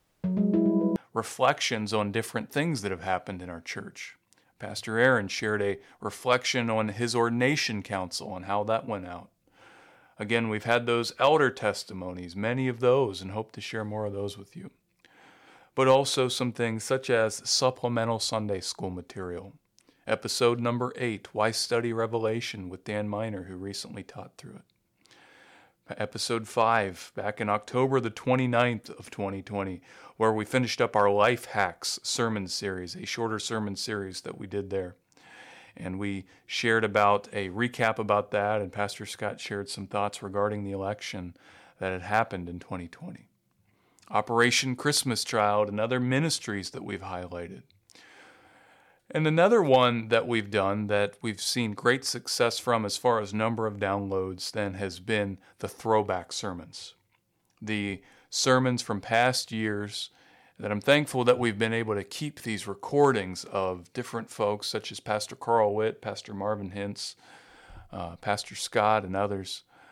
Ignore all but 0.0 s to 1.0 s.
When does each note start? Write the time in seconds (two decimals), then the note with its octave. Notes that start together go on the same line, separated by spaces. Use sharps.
0.24 F#3
0.37 G#3
0.54 E4
0.66 G3
0.81 B4